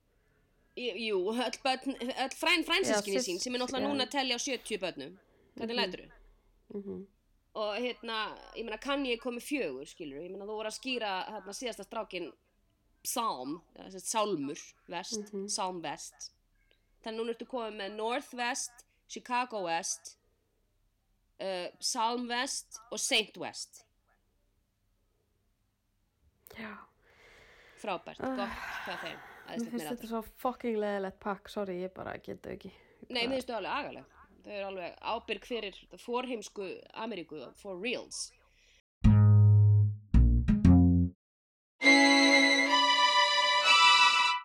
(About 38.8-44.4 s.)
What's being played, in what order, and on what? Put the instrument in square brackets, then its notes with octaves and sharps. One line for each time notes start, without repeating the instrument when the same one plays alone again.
[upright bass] G#2
A#1
G#3
F2
[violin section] C#4 E4 B4 B6 C7
D5 B5
B5 D6 E6 F#6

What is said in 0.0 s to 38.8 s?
Jú, öll, börn, öll fræn frænsiskinni sín sem er náttúrulega núna að telja á 70 börnum. Hvernig lætur Mhm. og hérna, ég meina kann ég komið fjögur, skilur, ég meina þú voru að skýra hérna síðasta strákin Psalm, eða sem sagt Sálmur vest, Psalm vest þannig núna ertu komið með Northwest Chicago West uh, Psalm West og Saint West. Já. frábært, gott hvað þeim Mér finnst þetta svo fucking leðilegt pakk, sorry, ég bara getu ekki. Ég Nei, bara- mér finnst þau alveg agaleg. Þau eru alveg ábyrg fyrir forheimsku Ameríku, for reals.